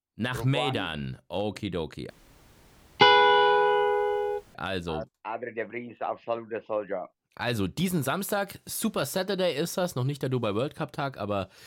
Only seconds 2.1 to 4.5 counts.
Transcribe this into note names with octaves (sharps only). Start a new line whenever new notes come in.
G#4 B4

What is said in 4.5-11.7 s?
Also. Adri de Vries auf Salute de Soldier. Also diesen Samstag, Super Saturday ist das, noch nicht der Dubai World Cup Tag, aber